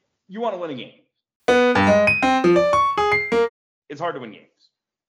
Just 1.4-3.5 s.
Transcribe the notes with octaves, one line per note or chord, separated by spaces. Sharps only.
B3
G2
G#3
D#7
C4
F3
D5
C#6
G#4
C7
A#3